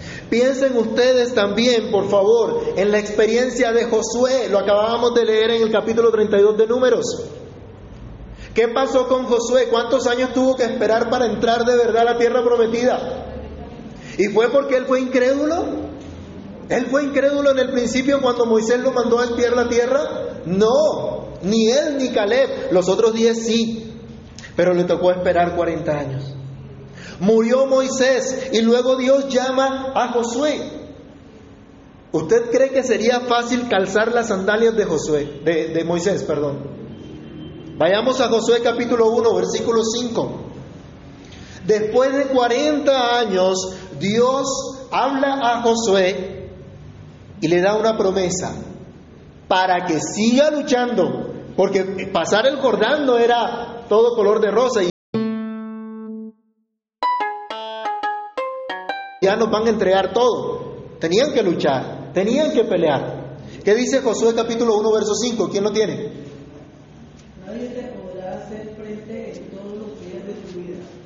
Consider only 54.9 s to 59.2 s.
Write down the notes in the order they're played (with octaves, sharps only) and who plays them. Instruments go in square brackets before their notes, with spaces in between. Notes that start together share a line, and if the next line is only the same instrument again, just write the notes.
[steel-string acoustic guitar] A3
[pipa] B5
G#4
A3
G#4
G#4
C5
F#3
G5